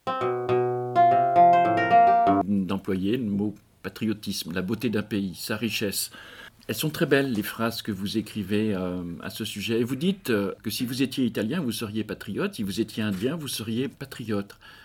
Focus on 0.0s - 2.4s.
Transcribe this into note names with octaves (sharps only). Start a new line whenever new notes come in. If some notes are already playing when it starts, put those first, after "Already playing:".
C4
B2
B2
F4
C3
F3
C5
A2
A#4
A#3
G4
G2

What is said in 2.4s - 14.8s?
d'employer, le mot patriotisme, la beauté d'un pays, sa richesse. Elles sont très belles, les phrases que vous écrivez euh, à ce sujet. Et vous dites euh, que si vous étiez italien, vous seriez patriote. Si vous étiez indien, vous seriez patriote.